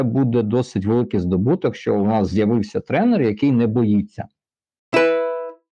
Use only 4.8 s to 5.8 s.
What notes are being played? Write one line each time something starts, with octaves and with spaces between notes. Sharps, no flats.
E4 B4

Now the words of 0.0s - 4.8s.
буде досить великий здобуток, що у нас з'явився тренер, який не боїться.